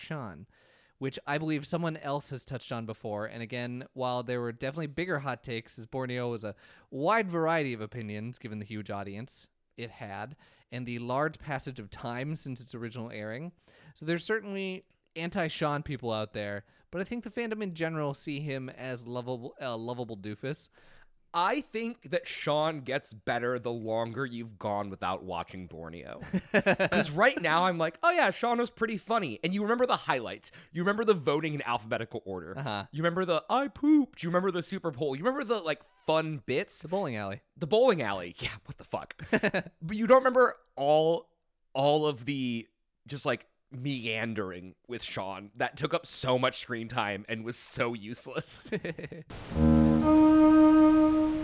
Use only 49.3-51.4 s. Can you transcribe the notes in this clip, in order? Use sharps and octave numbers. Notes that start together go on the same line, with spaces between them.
D#2
D#4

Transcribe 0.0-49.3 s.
Sean, which I believe someone else has touched on before. And again, while there were definitely bigger hot takes, as Borneo was a wide variety of opinions given the huge audience it had and the large passage of time since its original airing. So there's certainly anti Sean people out there, but I think the fandom in general see him as lovable, uh, lovable doofus. I think that Sean gets better the longer you've gone without watching Borneo. Because right now I'm like, oh yeah, Sean was pretty funny. And you remember the highlights. You remember the voting in alphabetical order. Uh-huh. You remember the I pooped. You remember the Super Bowl. You remember the like fun bits. The bowling alley. The bowling alley. Yeah, what the fuck? but you don't remember all all of the just like meandering with Sean that took up so much screen time and was so useless.